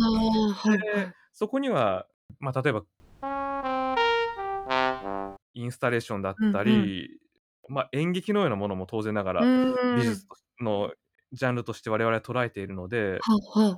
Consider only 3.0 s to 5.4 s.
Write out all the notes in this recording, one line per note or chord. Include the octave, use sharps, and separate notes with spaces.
C#4
C4
A#4
G4
C3
G2